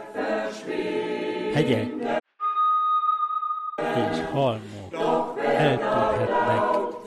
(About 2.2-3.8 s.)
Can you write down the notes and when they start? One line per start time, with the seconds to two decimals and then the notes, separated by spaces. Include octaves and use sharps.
2.41 D#6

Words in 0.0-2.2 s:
hegyek